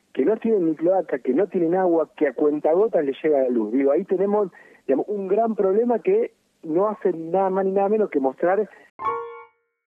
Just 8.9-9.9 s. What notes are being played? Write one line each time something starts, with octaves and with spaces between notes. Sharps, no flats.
A#4 A5 C6 C#6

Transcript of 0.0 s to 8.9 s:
que no tienen ni cloaca, que no tienen agua, que a cuentagotas les llega la luz. Digo, ahí tenemos digamos, un gran problema que no hace nada más ni nada menos que mostrar